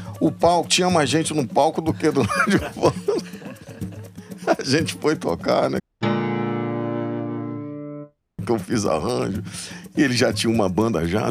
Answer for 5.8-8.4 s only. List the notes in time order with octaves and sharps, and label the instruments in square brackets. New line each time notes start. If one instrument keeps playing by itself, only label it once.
[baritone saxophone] A#2 [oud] D3 G#3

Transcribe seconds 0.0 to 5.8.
O palco, tinha mais gente no palco do que do lado de fora. A gente foi tocar, né?